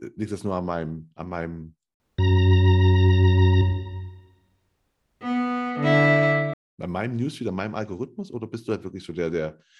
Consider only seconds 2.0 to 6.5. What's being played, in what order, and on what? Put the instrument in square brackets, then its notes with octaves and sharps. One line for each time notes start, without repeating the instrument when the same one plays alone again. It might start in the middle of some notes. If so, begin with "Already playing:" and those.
[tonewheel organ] F#2 A#5
[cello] B3
D3 E4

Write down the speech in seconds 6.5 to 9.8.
an meinem Newsfeed, an meinem Algorithmus? Oder bist du halt wirklich so der, der,